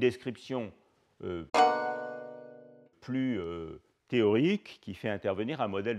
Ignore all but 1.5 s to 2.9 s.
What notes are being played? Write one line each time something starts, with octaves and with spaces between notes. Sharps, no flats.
B2 D3 A#3 F#5